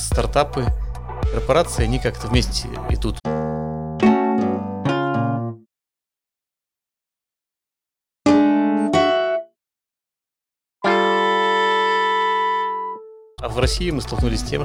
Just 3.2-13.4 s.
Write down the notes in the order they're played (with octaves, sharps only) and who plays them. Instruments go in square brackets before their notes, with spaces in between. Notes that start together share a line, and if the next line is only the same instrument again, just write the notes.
[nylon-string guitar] D#2
[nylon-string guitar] A3 A5 [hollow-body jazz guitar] C#4 F#4
[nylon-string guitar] G2 B3
[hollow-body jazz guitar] C#3 F4
[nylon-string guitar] A#2
[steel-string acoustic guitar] G#3 A3 [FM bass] D4
[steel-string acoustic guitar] F#4 E5
[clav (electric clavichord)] G3 F4 [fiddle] A4 [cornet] B5